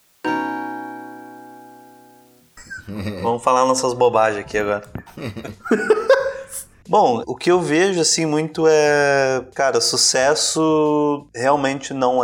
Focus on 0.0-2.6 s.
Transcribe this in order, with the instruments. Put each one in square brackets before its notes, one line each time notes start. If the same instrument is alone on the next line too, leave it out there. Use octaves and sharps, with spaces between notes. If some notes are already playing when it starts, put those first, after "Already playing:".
[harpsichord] B2 C#4 [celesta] D#4 [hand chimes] G#5 G6 [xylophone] A#5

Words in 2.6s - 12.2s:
Vamos falar nossas bobagens aqui agora. Bom, o que eu vejo assim muito é, cara, sucesso realmente não